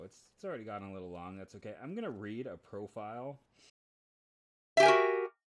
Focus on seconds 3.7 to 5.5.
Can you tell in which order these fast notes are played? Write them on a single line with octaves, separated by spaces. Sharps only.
E5 G4 G#5 A#4 F#4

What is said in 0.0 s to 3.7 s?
It's it's already gotten a little long. That's okay. I'm gonna read a profile.